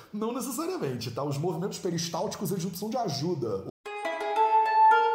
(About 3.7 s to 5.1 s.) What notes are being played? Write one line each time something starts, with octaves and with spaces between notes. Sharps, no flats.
G#4
E4
G#4
A4
A5
A#4